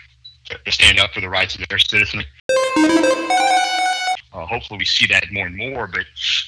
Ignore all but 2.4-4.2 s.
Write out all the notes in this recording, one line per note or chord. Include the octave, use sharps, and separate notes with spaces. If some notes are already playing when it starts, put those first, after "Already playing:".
C5
D#4
E4
C5
F#5
G5
F#5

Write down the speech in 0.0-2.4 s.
to stand up for the rights of their citizens.